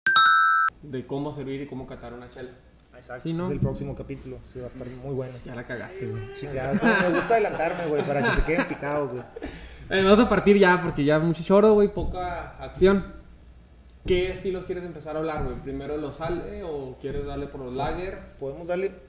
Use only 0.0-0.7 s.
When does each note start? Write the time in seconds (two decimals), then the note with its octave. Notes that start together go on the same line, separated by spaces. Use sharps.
0.07 G6
0.16 E6
0.26 F#6